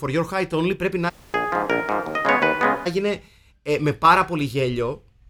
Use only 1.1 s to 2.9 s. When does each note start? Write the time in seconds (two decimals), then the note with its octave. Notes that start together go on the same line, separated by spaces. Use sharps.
1.34 A#1 G#4
1.52 G#2 F3
1.70 A#1 A#4
1.89 G#2 F3
2.06 D#2
2.15 D#5
2.25 C#3 G#3 B3 C#5
2.42 D#2 B4
2.61 C#3 G#3 B3